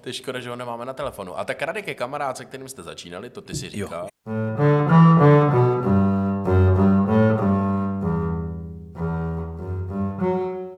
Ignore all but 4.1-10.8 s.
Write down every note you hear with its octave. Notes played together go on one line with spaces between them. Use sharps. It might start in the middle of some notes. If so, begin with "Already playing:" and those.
A2
D3
E3
D3
B2
G2
F#2
G2
A2
G2
E2
E2
F#2
G2
F#3